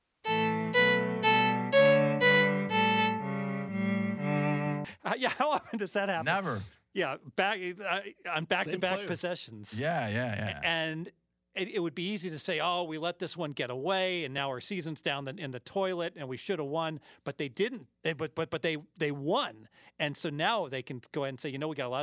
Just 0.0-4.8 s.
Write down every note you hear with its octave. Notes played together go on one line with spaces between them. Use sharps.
A2 E3 A3 A4
B2 F#3 A3 B4
B2 G3 A4
D3 A3 C#5
D3 G3 B4
A2 G3 A4
C#3 G3
A2 G3
D3 G3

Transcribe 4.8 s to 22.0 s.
yeah, how often does that happen? Never. Yeah, back uh, on back-to-back players. possessions. Yeah, yeah, yeah. And it, it would be easy to say, "Oh, we let this one get away, and now our season's down in the toilet, and we should have won." But they didn't. But but but they they won, and so now they can go ahead and say, "You know, we got a lot